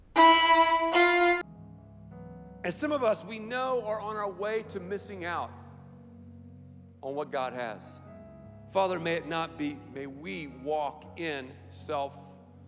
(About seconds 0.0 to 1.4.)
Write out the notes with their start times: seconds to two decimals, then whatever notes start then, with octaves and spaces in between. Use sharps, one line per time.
0.16 E4
0.93 F4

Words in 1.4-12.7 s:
And some of us, we know, are on our way to missing out on what God has. Father, may it not be, may we walk in self